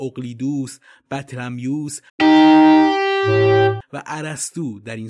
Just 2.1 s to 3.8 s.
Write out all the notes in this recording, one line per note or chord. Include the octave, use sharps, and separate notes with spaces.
D#4 G4
A2